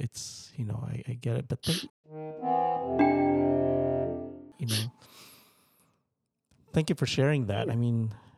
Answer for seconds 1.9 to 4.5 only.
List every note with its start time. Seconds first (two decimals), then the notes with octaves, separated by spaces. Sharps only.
2.06 D#3
2.39 E3 B3 C4
2.79 F2 C3
2.99 D4 G5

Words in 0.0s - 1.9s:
it's you know I, I get it, but thank